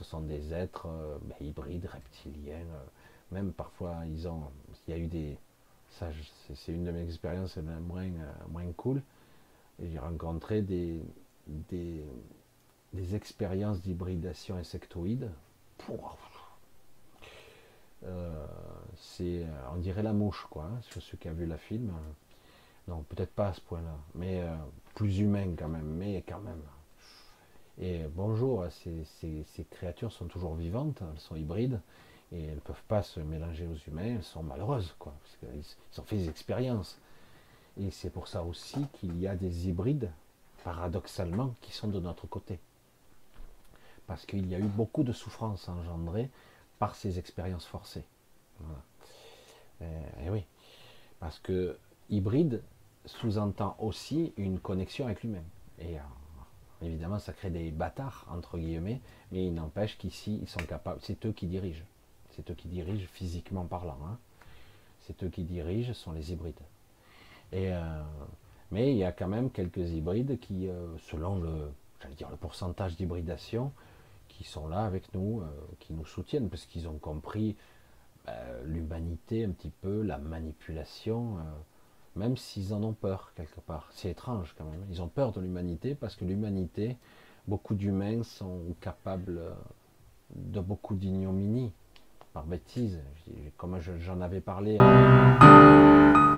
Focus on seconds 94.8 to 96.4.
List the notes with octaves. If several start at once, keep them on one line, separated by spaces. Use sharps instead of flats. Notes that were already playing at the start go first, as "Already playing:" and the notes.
Already playing: C2 B2 G3 D#6
D2 D3 G3 D#6
D#6